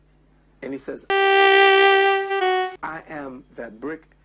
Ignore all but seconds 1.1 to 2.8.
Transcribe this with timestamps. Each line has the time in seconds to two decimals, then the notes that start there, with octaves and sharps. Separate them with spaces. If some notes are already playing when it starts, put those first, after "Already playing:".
Already playing: G4
2.30 G4
2.41 F#4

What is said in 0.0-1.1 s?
And he says,